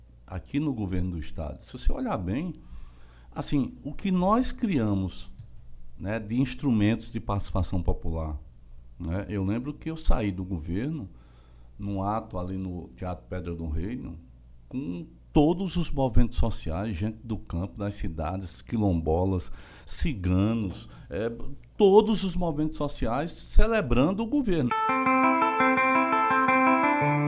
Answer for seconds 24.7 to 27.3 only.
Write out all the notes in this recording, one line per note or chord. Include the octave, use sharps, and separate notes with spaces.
A4
C4
C4
E4
A4
C4
C4
E4
A4
C4
C4
E4
D4
D3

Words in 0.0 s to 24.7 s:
Aqui no governo do estado. Se você olhar bem, assim, o que nós criamos, né, de instrumentos de participação popular, né? Eu lembro que eu saí do governo num ato ali no Teatro Pedra do Reino com todos os movimentos sociais, gente do campo, das cidades, quilombolas, ciganos, é, todos os movimentos sociais celebrando o governo.